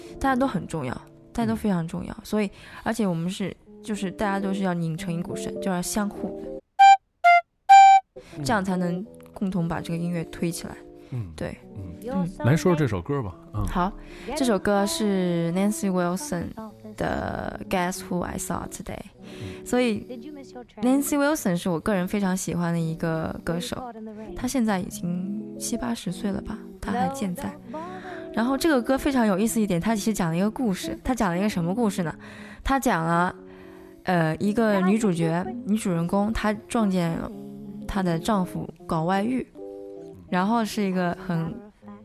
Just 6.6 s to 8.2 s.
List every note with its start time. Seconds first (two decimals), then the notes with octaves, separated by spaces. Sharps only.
6.79 G5
7.24 F5
7.69 G5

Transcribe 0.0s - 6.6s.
大家都很重要，大家都非常重要。所以，而且我们是就是大家都是要拧成一股绳，就要相互